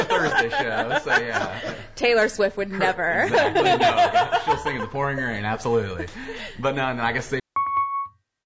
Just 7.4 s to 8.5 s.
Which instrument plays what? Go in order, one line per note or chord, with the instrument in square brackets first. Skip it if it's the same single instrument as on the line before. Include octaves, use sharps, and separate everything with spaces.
[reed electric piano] C#6
C#6
C#6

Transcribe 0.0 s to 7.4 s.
Thursday show. So yeah. Taylor Swift would never. Exactly. No, she'll sing in the pouring rain. Absolutely. But no, and then I guess say